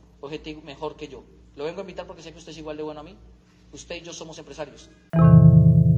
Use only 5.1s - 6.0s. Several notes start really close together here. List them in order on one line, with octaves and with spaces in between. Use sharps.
E3 E2 C3 A2 D#3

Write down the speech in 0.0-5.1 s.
o gente mejor que yo. Lo vengo a invitar porque sé que usted es igual de bueno a mí. Usted y yo somos empresarios.